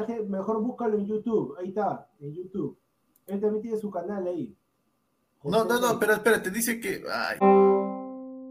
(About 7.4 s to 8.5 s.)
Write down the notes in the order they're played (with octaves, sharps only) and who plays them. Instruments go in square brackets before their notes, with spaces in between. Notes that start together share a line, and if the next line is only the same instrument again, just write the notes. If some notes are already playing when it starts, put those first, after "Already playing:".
Already playing: [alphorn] G3 [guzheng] C4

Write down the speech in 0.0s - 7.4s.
gente, mejor búscalo en YouTube. Ahí está, en YouTube. Él también tiene su canal ahí. no, no, no, pero espérate, dice que. Ay,